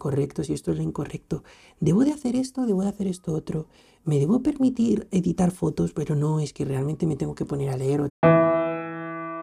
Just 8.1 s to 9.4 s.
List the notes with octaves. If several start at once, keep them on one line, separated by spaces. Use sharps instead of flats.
E3